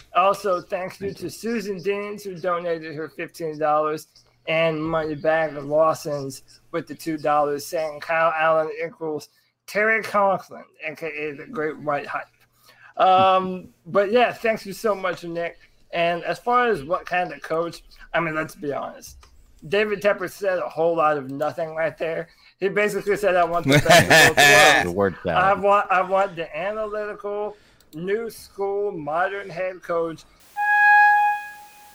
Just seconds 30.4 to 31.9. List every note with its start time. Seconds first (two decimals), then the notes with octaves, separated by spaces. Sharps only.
30.59 G#5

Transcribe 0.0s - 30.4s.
Also, thanks you to Susan Deans who donated her fifteen dollars and money bag of Lawson's with the two dollars, saying Kyle Allen equals Terry Conklin, aka the Great White Hype. Um, but yeah, thanks you so much, Nick. And as far as what kind of coach, I mean, let's be honest. David Tepper said a whole lot of nothing right there. He basically said, "I want the the word I want, I want the analytical, new school, modern head coach